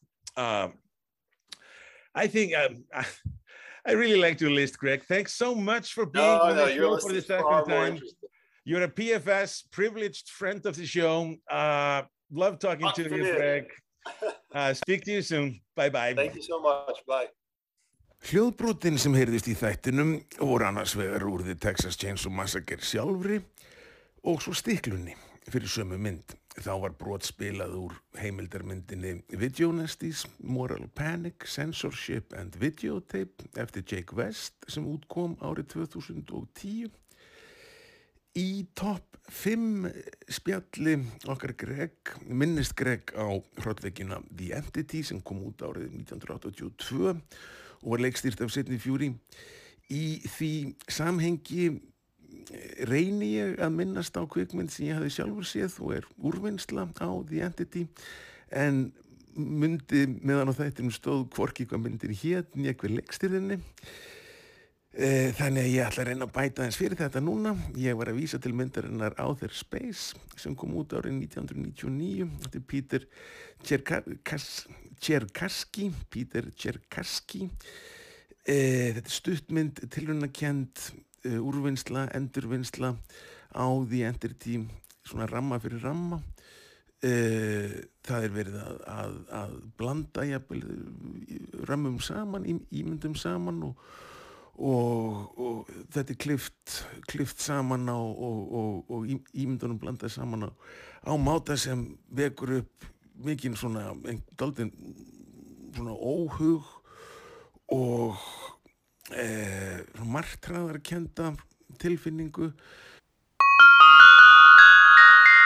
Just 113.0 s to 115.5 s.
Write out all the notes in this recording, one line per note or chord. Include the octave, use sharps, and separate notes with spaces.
C#6
F6
D#6
F#6
F#6
G#6
A#6
C7